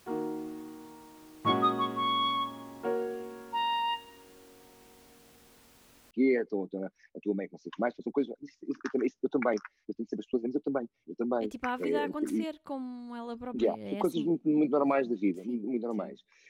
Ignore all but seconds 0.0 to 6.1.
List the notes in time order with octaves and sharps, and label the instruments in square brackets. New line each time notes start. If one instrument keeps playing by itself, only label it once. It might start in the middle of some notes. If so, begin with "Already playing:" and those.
[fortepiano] D#3 A#3 F#4
[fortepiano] A#2 G#3 C#4 F#4 [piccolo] C#6
[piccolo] D#6
C#6
C#6
[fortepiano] A#3 F#4 A#4 C#5
[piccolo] A#5